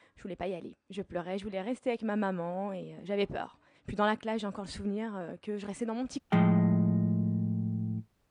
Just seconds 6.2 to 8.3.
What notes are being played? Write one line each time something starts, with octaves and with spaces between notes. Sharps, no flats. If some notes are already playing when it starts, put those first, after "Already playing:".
A2 F3 G#3 G5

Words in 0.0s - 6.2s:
Je voulais pas y aller. Je pleurais, je voulais rester avec ma maman et euh, j'avais peur. Puis dans la classe, j'ai encore le souvenir euh, que je restais dans mon petit